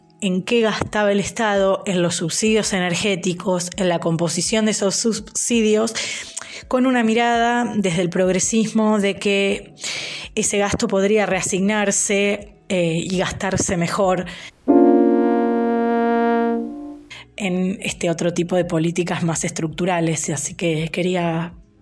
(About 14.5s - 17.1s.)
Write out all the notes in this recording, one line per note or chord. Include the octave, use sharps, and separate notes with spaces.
A#3 C#4 D4 F4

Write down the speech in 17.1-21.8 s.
en este otro tipo de políticas más estructurales. Así que quería